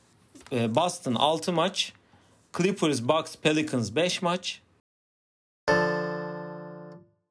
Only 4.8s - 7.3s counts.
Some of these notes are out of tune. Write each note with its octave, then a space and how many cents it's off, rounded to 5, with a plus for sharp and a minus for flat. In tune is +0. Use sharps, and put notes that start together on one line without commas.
D3 +0 F3 +0 A4 +0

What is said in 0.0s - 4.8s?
Ee, Boston 6 maç. Clippers, Bucks, Pelicans 5 maç.